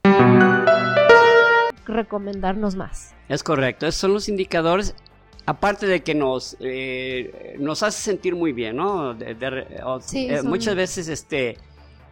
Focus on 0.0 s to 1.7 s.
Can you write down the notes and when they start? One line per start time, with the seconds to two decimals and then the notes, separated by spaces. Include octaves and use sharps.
0.05 G3
0.19 B2
0.41 F#6
0.67 E5
0.97 D5
1.09 A#4